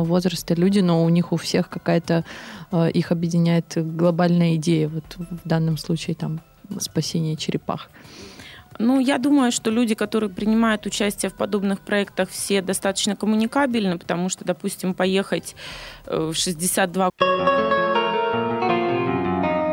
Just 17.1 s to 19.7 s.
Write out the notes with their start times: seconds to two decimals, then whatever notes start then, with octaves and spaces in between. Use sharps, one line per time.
17.21 F#3 C#5
17.39 F2
17.47 C#5
17.58 A3
17.71 C#5
17.77 F3
17.95 A3 A#4
18.14 A3
18.33 A#2
18.51 A#2
18.62 F#4
18.69 F3 F4
18.89 C3
19.07 F#2
19.25 F#2
19.43 F2 D#4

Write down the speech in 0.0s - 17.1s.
возраста люди, но у них у всех какая-то э, их объединяет глобальная идея, вот в данном случае там спасение черепах. Ну, я думаю, что люди, которые принимают участие в подобных проектах, все достаточно коммуникабельны, потому что, допустим, поехать э, в 62